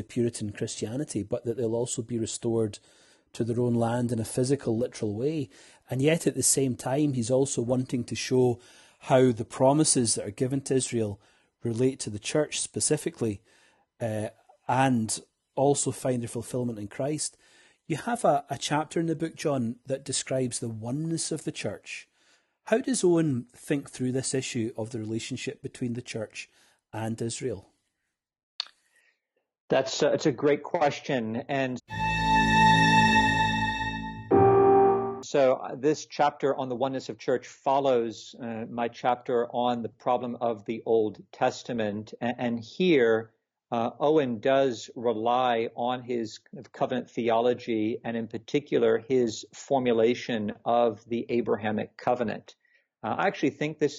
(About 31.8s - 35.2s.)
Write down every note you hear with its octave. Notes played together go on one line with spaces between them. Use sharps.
A1 A5 A#6
A#1 F#2 A#2 G4